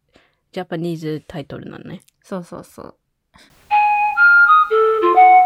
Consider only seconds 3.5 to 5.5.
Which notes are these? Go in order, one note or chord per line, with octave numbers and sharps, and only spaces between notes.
G#5
F6
D#6
A4
F4
F#5